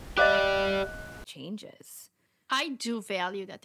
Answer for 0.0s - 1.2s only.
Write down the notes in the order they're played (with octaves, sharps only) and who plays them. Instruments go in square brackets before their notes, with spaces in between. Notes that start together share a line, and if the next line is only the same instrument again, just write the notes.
[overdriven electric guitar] G4 D5 [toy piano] D#5 F5 D6 [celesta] F#6